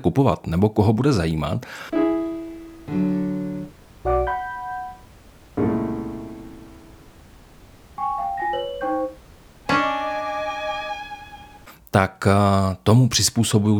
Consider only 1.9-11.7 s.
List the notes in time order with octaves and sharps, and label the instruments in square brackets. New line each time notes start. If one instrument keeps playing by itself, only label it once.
[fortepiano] E4 G#4
[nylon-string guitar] D3 F#3
[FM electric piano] B1 F#4 D5 F#5 D6
F#5 B5 G6
[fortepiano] C2 A#2 C#3 G#3 A3
[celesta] G5 G#5 C#6
F5 G5
F4 G#5 A#6
B4 C#5 F#7
D#4 C5 G5 C#6 G6
[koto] C#4 [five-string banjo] D4 [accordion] D#5 D6 [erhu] G#5